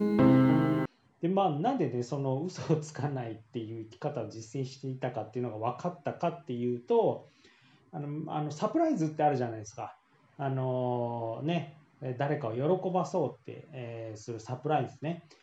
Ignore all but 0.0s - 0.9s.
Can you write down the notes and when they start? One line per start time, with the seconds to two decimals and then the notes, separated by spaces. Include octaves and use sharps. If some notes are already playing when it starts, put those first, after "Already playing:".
Already playing: G#3
0.19 C3 C5
0.49 D#3